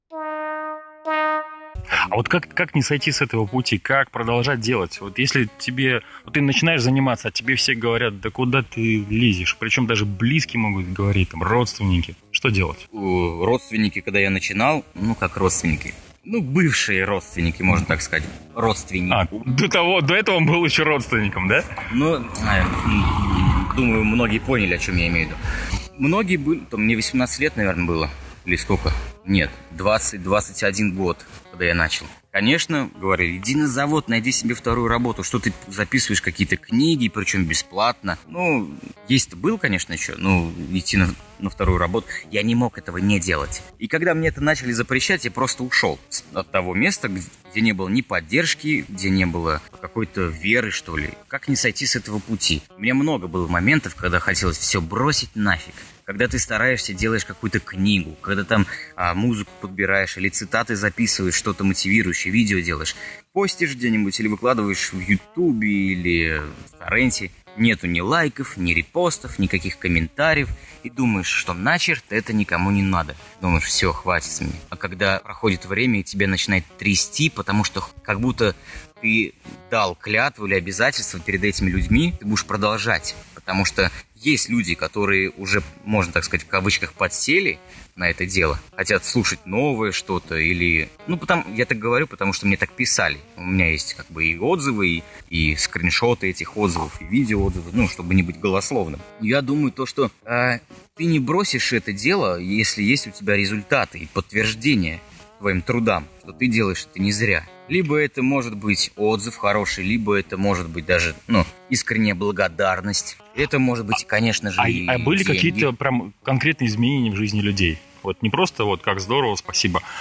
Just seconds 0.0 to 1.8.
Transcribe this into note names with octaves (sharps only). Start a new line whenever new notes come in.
D#4
D#4